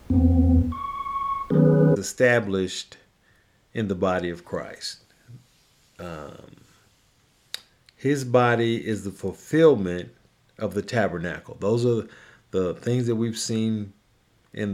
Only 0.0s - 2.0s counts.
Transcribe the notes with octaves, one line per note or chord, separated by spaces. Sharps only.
E2 B3 C4
C#6
D#3 F#3 B3 C#4 G#4 B4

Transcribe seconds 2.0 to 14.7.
established in the body of Christ. Um, his body is the fulfillment of the tabernacle. Those are the things that we've seen in